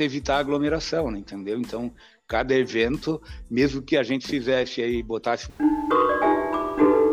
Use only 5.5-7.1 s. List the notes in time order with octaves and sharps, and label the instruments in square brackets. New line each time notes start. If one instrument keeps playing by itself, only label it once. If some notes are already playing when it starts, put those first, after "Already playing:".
[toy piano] D4 D#4
F#4 A#4 B4 C6 C#6 D#6
D5
D#4 F4 G4 E5 G#5
B5 D6
D4 D#4 F#4 G4 A4 B4